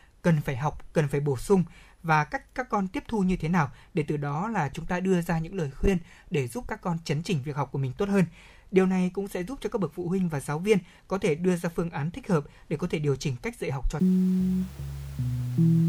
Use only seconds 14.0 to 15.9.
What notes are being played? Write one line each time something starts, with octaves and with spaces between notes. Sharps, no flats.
F#3
C#2
C#2
B2
E3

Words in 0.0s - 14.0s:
cần phải học, cần phải bổ sung và cách các con tiếp thu như thế nào để từ đó là chúng ta đưa ra những lời khuyên để giúp các con chấn chỉnh việc học của mình tốt hơn. Điều này cũng sẽ giúp cho các bậc phụ huynh và giáo viên có thể đưa ra phương án thích hợp để có thể điều chỉnh cách dạy học cho